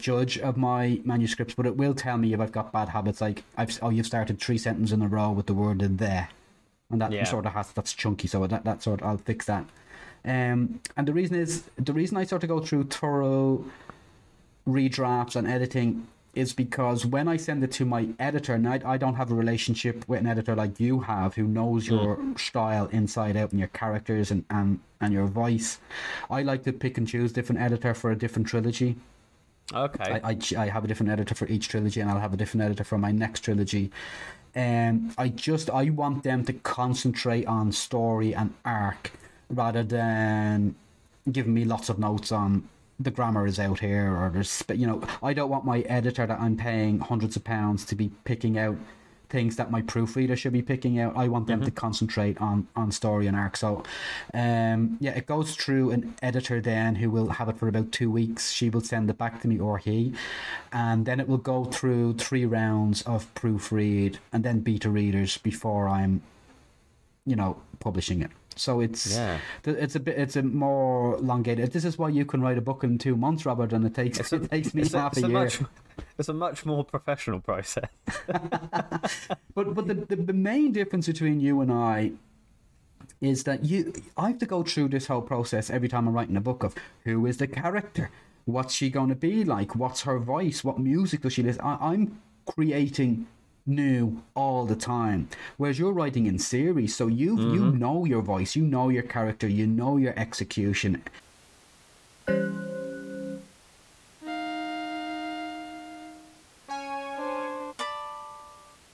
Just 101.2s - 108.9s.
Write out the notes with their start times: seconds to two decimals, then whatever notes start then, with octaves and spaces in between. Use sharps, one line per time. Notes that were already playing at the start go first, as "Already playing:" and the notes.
102.27 E3 G3 C#4 C5 F#6
104.23 D#4 F5
106.68 C#4 C#5 G#5
107.15 D4 C5
107.79 D5 A5 B5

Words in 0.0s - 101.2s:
judge of my manuscripts, but it will tell me if I've got bad habits. Like, I've, oh, you've started three sentences in a row with the word in there, and that Yeah. sort of has that's chunky. So that that sort I'll fix that. Um, and the reason is the reason I sort of go through thorough redrafts and editing is because when I send it to my editor, and I, I don't have a relationship with an editor like you have, who knows your style inside out and your characters and, and, and your voice, I like to pick and choose different editor for a different trilogy. Okay. I, I, I have a different editor for each trilogy, and I'll have a different editor for my next trilogy. Um, I just I want them to concentrate on story and arc rather than giving me lots of notes on the grammar is out here or there's you know I don't want my editor that I'm paying hundreds of pounds to be picking out things that my proofreader should be picking out. I want them to concentrate on on story and arc. So, um, yeah, it goes through an editor then who will have it for about two weeks. She will send it back to me or he, and then it will go through three rounds of proofread and then beta readers before I'm, you know, publishing it. So it's Yeah. it's a bit it's a more elongated. This is why you can write a book in two months, Robert, and it takes It's a, it takes me it's half a, a year. much, it's a much more professional process. But but the, the the main difference between you and I is that you I have to go through this whole process every time I'm writing a book of who is the character, what's she going to be like, what's her voice, what music does she listen. I, I'm creating new all the time, whereas you're writing in series, so you you know your voice, you know your character, you know your execution,